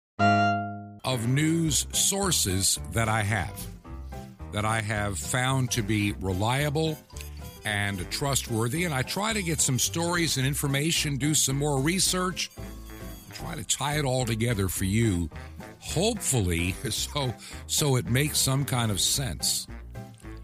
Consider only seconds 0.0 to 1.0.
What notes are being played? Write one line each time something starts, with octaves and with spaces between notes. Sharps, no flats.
G#2 F5